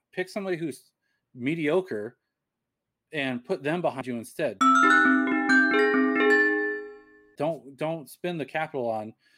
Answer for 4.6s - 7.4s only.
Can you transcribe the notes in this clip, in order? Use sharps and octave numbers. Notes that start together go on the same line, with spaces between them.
C4 E6
F6
D#4 G4
F#6
C4
D#4 G4
C4 G6
D#4 G#4
A#6
C4
D#4 G#4
A6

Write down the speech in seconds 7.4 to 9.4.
Don't don't spend the capital on